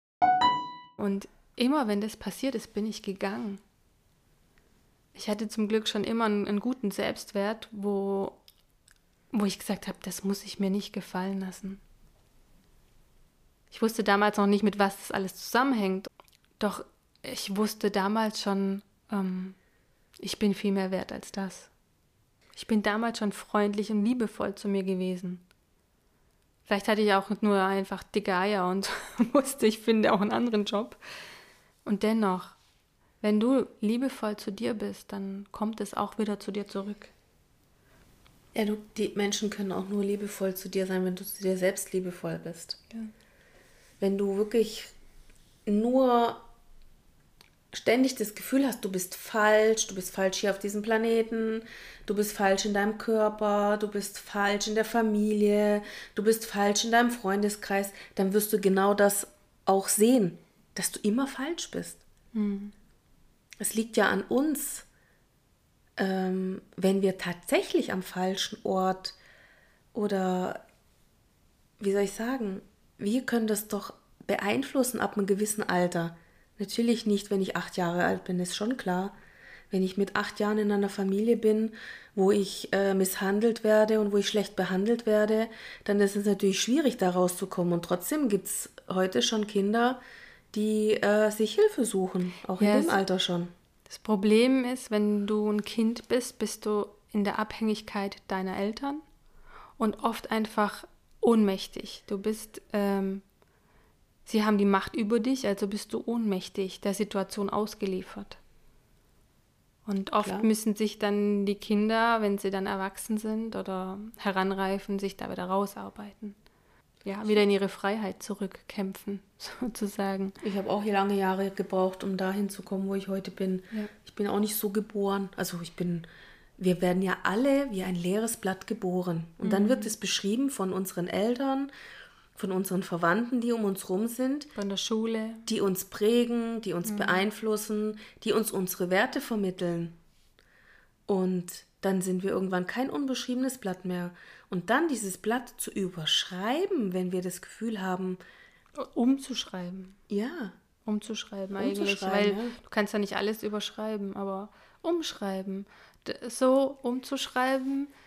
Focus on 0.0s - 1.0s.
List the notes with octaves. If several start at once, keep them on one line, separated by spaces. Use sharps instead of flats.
F#5
B5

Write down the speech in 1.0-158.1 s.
Und immer wenn das passiert ist, bin ich gegangen. Ich hatte zum Glück schon immer einen, einen guten Selbstwert, wo, wo ich gesagt habe, das muss ich mir nicht gefallen lassen. Ich wusste damals noch nicht, mit was das alles zusammenhängt. Doch ich wusste damals schon, ähm, ich bin viel mehr wert als das. Ich bin damals schon freundlich und liebevoll zu mir gewesen. Vielleicht hatte ich auch nur einfach dicke Eier und wusste, ich finde auch einen anderen Job. Und dennoch, wenn du liebevoll zu dir bist, dann kommt es auch wieder zu dir zurück. Ja, du, die Menschen können auch nur liebevoll zu dir sein, wenn du zu dir selbst liebevoll bist. Ja. Wenn du wirklich nur ständig das Gefühl hast, du bist falsch, du bist falsch hier auf diesem Planeten, du bist falsch in deinem Körper, du bist falsch in der Familie, du bist falsch in deinem Freundeskreis, dann wirst du genau das auch sehen, dass du immer falsch bist. Mhm. Es liegt ja an uns, ähm, wenn wir tatsächlich am falschen Ort oder wie soll ich sagen, wir können das doch beeinflussen ab einem gewissen Alter Natürlich nicht, wenn ich acht Jahre alt bin, ist schon klar. Wenn ich mit acht Jahren in einer Familie bin, wo ich äh, misshandelt werde und wo ich schlecht behandelt werde, dann ist es natürlich schwierig, da rauszukommen. Und trotzdem gibt es heute schon Kinder, die äh, sich Hilfe suchen, auch in dem Alter schon. Das Problem ist, wenn du ein Kind bist, bist du in der Abhängigkeit deiner Eltern und oft einfach ohnmächtig. Du bist ähm, Sie haben die Macht über dich, also bist du ohnmächtig, der Situation ausgeliefert. Und oft Klar. müssen sich dann die Kinder, wenn sie dann erwachsen sind oder heranreifen, sich da wieder rausarbeiten. Ja, wieder in ihre Freiheit zurückkämpfen, sozusagen. Ich habe auch lange Jahre gebraucht, um dahin zu kommen, wo ich heute bin. Ja. Ich bin auch nicht so geboren. Also ich bin, wir werden ja alle wie ein leeres Blatt geboren. Und mhm. dann wird es beschrieben von unseren Eltern von unseren Verwandten, die um uns rum sind. Von der Schule. Die uns prägen, die uns mhm. beeinflussen, die uns unsere Werte vermitteln. Und dann sind wir irgendwann kein unbeschriebenes Blatt mehr. Und dann dieses Blatt zu überschreiben, wenn wir das Gefühl haben. Umzuschreiben. Ja. Umzuschreiben eigentlich, weil ja. du kannst ja nicht alles überschreiben, aber umschreiben. So umzuschreiben,